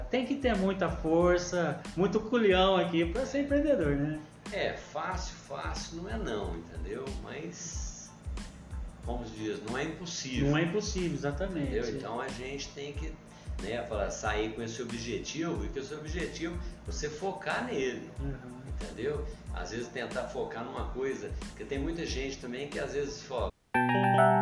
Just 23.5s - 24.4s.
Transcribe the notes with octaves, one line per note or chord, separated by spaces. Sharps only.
B2 G5 A5
G#5 A#5
G3
G5 A5
G3 E5 F#5